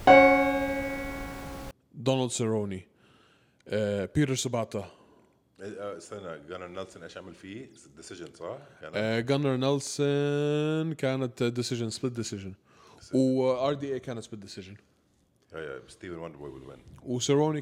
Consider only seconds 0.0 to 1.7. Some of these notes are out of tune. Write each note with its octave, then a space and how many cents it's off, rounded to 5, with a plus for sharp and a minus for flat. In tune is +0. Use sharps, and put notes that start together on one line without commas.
C#4 +0 C#5 -45 F#5 +0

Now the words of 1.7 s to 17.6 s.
دونالد سيروني آه، بيتر سوبوتا. آه، استنى جانر نيلسون إيش عمل فيه؟ decision صح؟ كان آه، جانر نيلسون كانت decision split decision و RDA كانت split decision ستيفن Wonderboy ويل وين وسيروني